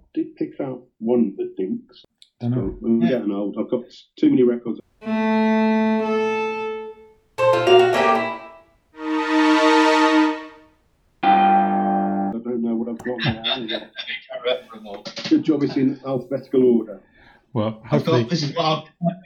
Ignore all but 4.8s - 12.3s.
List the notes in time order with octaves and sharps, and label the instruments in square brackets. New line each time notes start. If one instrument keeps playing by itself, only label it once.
[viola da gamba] A3
A4
[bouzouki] A4 C5
F4 A4
A#3 F#4 F5
F#4
A3 A#3 C#4 G4
E4
[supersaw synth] D#4 A#4 D#5 A5 B5 C#6
[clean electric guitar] G2 F4 G5